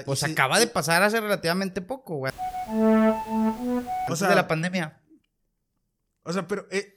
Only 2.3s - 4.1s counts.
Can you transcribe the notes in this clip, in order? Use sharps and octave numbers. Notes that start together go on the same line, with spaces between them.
F#5
F#5
A3 A5
A3
B3
F#5